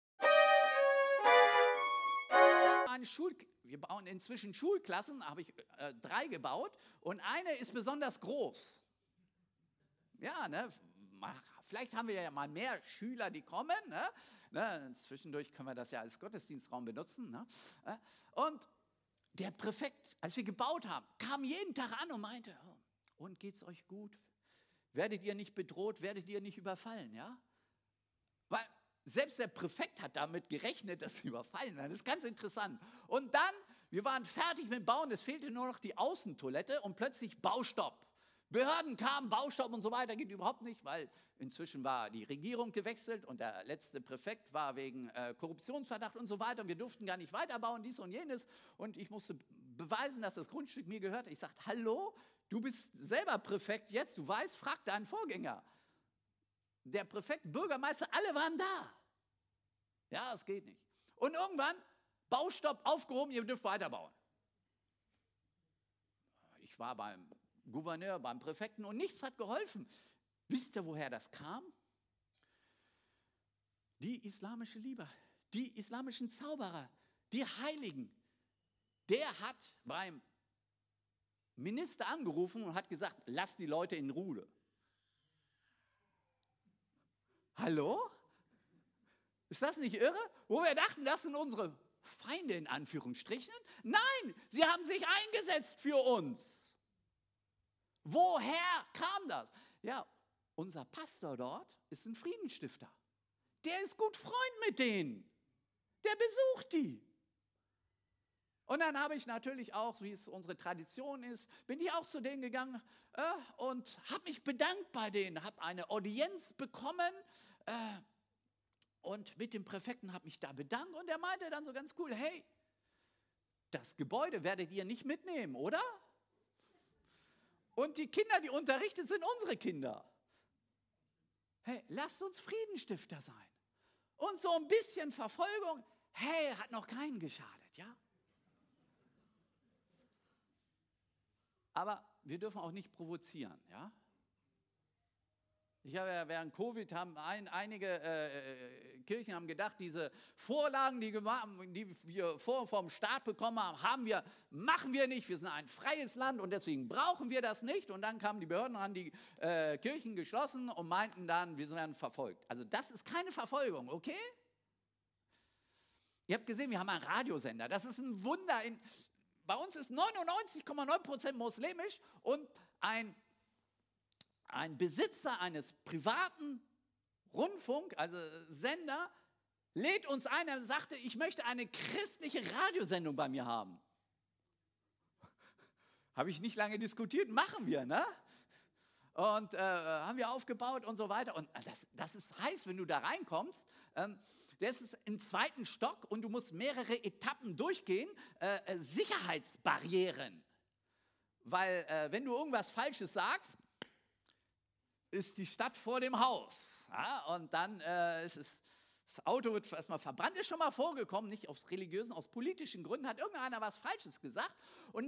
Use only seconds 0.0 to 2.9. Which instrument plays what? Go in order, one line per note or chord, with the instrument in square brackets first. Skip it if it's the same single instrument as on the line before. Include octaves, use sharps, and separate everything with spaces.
[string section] D5 D#5 G5
C#5
G#4 B4 D5 F5
C#6
F4 G#4 C#5 D#5 F#5